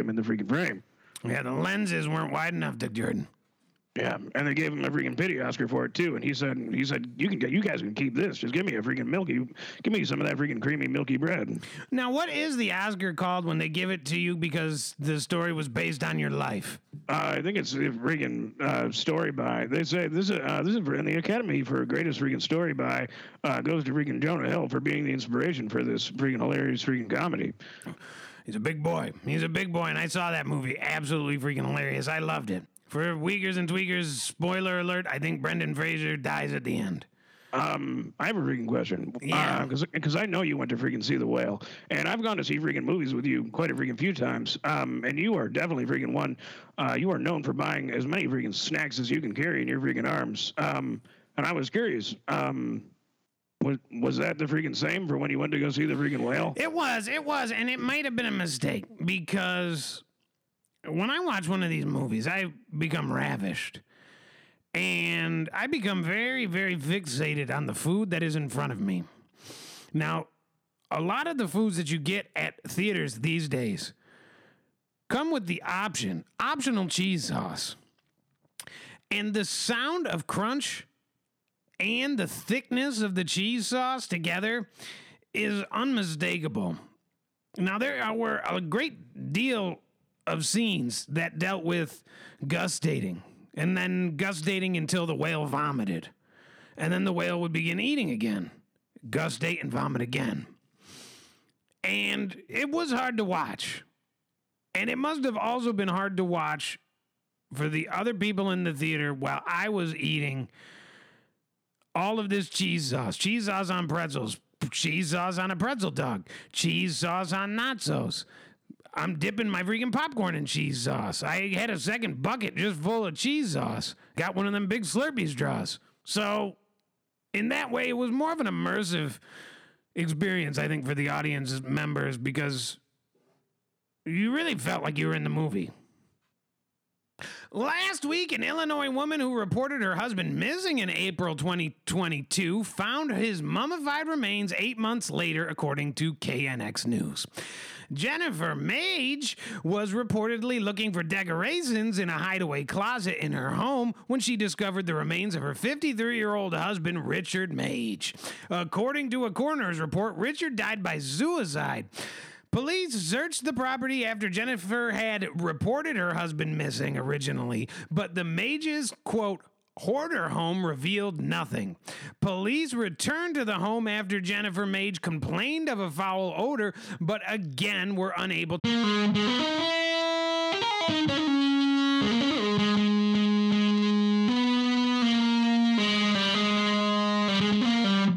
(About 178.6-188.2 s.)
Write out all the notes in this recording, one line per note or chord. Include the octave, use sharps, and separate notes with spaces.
A#3
G#3
G#3
B3
D#4
E4
G4
A#4
G#4
E4
D#4
C#4
D#4
C#4
G#3
A#3
C#4
D#4
G#3
G#3
G#3
G#3
G#3
B3
A#3
G#3
G3
G#3
G3
G#3
G#3
B3
A#3
G3